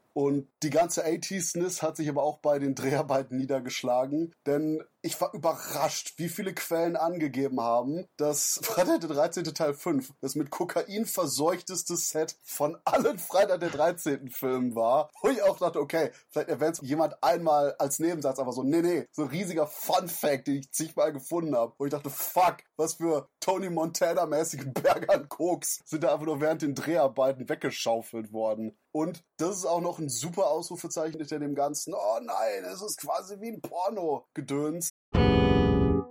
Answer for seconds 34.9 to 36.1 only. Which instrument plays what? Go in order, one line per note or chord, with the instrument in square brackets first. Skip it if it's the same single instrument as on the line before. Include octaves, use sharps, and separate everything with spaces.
[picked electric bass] D#1 C2 [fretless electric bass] F2 A2 [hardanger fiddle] B3 [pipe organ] C#4 G4 G#4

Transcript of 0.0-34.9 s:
Und die ganze 80s-Ness hat sich aber auch bei den Dreharbeiten niedergeschlagen, denn ich war überrascht, wie viele Quellen angegeben haben, dass Freitag der 13. Teil 5 das mit Kokain verseuchteste Set von allen Freitag der 13. Filmen war. Wo ich auch dachte, okay, vielleicht erwähnt jemand einmal als Nebensatz, aber so, nee, nee, so ein riesiger Fun-Fact, den ich zigmal gefunden habe. Wo ich dachte, fuck, was für Tony Montana-mäßige Berge an Koks sind da einfach nur während den Dreharbeiten weggeschaufelt worden. Und das ist auch noch ein super Ausrufezeichen hinter dem Ganzen. Oh nein, es ist quasi wie ein Porno-Gedöns.